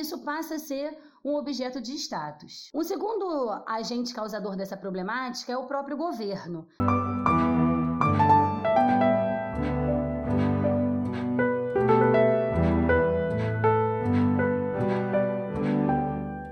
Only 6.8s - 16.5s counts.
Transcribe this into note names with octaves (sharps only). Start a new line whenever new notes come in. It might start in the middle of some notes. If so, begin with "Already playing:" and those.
Already playing: G2 G3 B3 E6
D6
E2 E3 B3 D6
G2 D3 A3 D6
A5
A5
E5
A2 G3 B3 G5
G5
E5
D2 D3 B3
D5
G2 D3 G3 B3
D5
B2 B3
B4
B2 A3 G4
A4
B4
E5
E2 E3 G3
B4
A2 A3
A4
G2 D3 B3
B4
B2 G3 B3
D5
D2 D3 G3 B3
G5